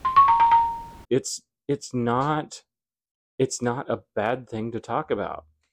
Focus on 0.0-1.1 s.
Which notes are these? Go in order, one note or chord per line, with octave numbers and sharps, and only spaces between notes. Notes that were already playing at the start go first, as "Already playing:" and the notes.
C6
C#6
A#5
A#5
A#5